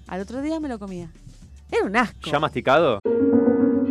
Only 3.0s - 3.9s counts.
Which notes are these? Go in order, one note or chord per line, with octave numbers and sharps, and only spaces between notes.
A#3
C#4
B3
B3
C#4
C#4